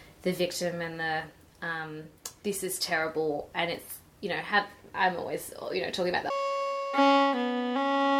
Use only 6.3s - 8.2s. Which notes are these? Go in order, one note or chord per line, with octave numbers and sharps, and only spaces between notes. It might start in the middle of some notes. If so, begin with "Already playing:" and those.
Already playing: C#5
C#4
B3
C#4